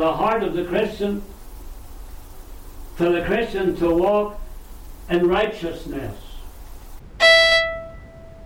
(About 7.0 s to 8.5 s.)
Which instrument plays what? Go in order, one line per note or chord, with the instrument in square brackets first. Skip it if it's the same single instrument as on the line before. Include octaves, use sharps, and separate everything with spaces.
[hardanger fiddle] E5